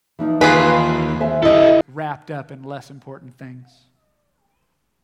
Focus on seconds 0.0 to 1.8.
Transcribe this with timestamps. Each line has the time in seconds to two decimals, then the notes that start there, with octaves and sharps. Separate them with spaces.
0.19 E3 F3 D#4
0.41 D#2 F4 G#4 B4
1.20 C5 E5 G#5
1.43 E4 G4 A4 D#5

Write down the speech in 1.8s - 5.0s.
wrapped up in less important things.